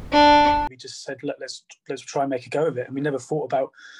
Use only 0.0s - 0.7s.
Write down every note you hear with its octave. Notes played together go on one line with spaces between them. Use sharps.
D4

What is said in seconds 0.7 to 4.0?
We just said, Let, us let's try and make a go of it. And we never thought about